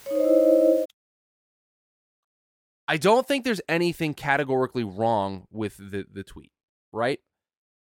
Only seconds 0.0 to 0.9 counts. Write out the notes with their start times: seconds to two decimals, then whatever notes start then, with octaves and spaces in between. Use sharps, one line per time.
0.06 C#5
0.11 D#4
0.15 C5
0.20 D#5
0.24 E4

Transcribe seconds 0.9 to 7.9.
I don't think there's anything categorically wrong with the, the tweet, right?